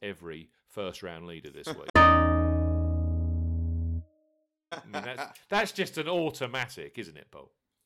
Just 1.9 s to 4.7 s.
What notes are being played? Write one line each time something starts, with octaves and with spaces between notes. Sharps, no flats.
E2 C#4 D#4 D5